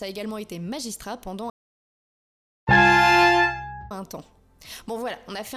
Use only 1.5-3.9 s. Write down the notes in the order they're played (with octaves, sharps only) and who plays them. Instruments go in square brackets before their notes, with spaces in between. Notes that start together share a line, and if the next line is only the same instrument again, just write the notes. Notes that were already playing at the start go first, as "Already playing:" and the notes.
[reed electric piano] C2 G#5 G#6 [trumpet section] F4 A5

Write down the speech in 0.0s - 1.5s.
a également été magistrat pendant